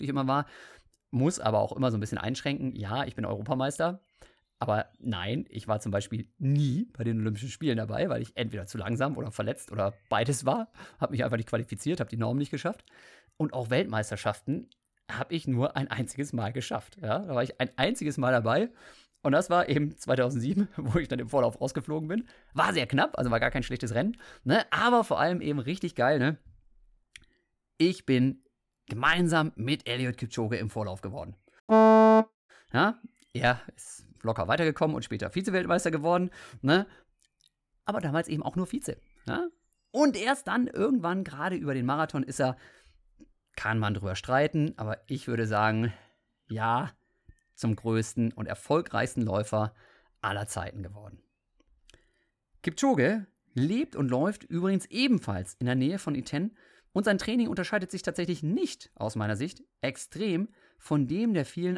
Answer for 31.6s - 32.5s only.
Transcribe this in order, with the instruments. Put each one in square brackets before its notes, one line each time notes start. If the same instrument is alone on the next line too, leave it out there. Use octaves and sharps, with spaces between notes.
[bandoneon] A3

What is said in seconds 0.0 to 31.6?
ich immer war, muss aber auch immer so ein bisschen einschränken. Ja, ich bin Europameister, aber nein, ich war zum Beispiel nie bei den Olympischen Spielen dabei, weil ich entweder zu langsam oder verletzt oder beides war, habe mich einfach nicht qualifiziert, habe die Norm nicht geschafft. Und auch Weltmeisterschaften habe ich nur ein einziges Mal geschafft. Ja, da war ich ein einziges Mal dabei und das war eben 2007, wo ich dann im Vorlauf rausgeflogen bin. War sehr knapp, also war gar kein schlechtes Rennen. Ne? Aber vor allem eben richtig geil. Ne? Ich bin gemeinsam mit Elliot Kipchoge im Vorlauf geworden.